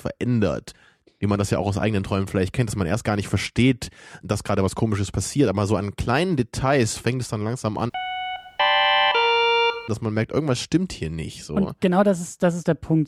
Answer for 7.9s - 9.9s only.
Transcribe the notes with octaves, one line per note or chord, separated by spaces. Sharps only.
F#5
D5 G5 A5 B5 C6
A#4 D6 F6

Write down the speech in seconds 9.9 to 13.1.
dass man merkt, irgendwas stimmt hier nicht. So. Und genau das ist, das ist der Punkt.